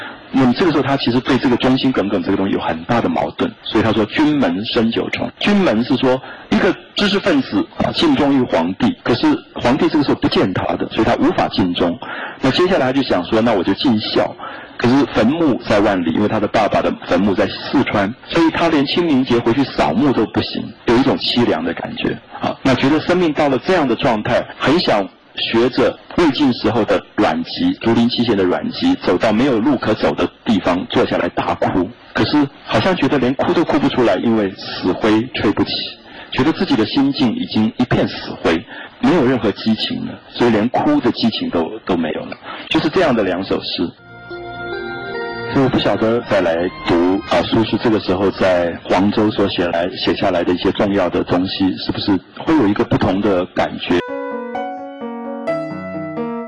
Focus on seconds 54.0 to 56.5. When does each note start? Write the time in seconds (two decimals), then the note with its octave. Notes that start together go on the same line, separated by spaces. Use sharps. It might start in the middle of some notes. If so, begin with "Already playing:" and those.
Already playing: B4
54.08 C#4
54.31 A#3
54.54 C#4 F#5
54.77 C#4
55.01 A#3
55.24 C#4
55.47 D#3 E5
55.70 F#2
55.94 D#3
56.17 A#3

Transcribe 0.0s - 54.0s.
那么这个时候，他其实对这个忠心耿耿这个东西有很大的矛盾，所以他说：“君门深九重。”君门是说一个知识分子啊，尽忠于皇帝，可是皇帝这个时候不见他的，所以他无法尽忠。那接下来他就想说：“那我就尽孝。”可是坟墓在万里，因为他的爸爸的坟墓在四川，所以他连清明节回去扫墓都不行，有一种凄凉的感觉啊。那觉得生命到了这样的状态，很想。学着魏晋时候的阮籍，竹林七贤的阮籍，走到没有路可走的地方，坐下来大哭。可是好像觉得连哭都哭不出来，因为死灰吹不起，觉得自己的心境已经一片死灰，没有任何激情了，所以连哭的激情都都没有了。就是这样的两首诗。所以我不晓得再来读啊，苏轼这个时候在黄州所写来写下来的一些重要的东西，是不是会有一个不同的感觉？